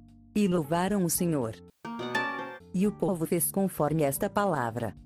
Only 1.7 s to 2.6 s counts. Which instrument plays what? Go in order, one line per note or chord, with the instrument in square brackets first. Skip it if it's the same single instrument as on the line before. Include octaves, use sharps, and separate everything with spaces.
[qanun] A#3
B2 D5 F#5
[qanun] C#4 A#4 D5 [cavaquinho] A5
[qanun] C5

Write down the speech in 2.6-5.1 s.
E o povo fez conforme esta palavra.